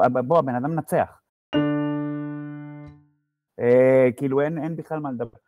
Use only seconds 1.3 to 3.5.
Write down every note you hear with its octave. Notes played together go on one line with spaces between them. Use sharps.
D3 D4 F7